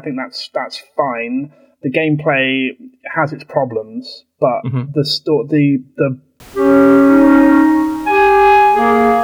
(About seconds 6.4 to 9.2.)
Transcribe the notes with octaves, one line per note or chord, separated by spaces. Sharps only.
C#4 G4
D#4
G4 G#5
A#3 G#4